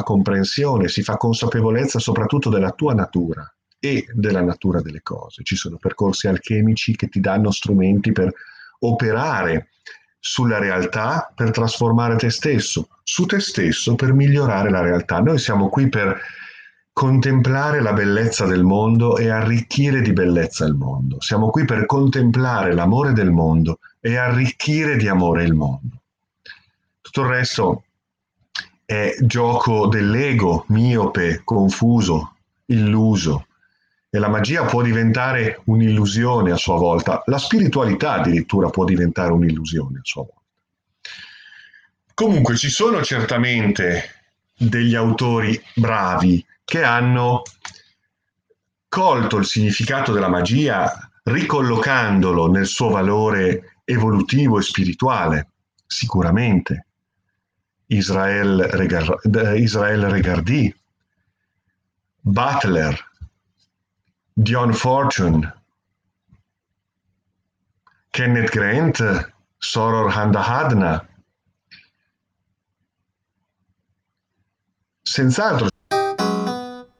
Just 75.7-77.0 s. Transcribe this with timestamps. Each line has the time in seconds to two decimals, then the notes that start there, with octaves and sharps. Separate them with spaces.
75.91 D#4 G4 D#5
76.19 F#3 G#3 C#4 B4
76.47 B3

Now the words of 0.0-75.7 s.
comprensione, si fa consapevolezza soprattutto della tua natura e della natura delle cose. Ci sono percorsi alchemici che ti danno strumenti per operare sulla realtà per trasformare te stesso, su te stesso per migliorare la realtà. Noi siamo qui per contemplare la bellezza del mondo e arricchire di bellezza il mondo. Siamo qui per contemplare l'amore del mondo e arricchire di amore il mondo. Tutto il resto è gioco dell'ego, miope, confuso, illuso. E la magia può diventare un'illusione a sua volta. La spiritualità addirittura può diventare un'illusione a sua volta. Comunque ci sono certamente degli autori bravi che hanno colto il significato della magia ricollocandolo nel suo valore evolutivo e spirituale, sicuramente. Israel, Regar- Israel Regardi, Butler, Dion Fortune, Kenneth Grant, Soror Handahadna, Senz'altro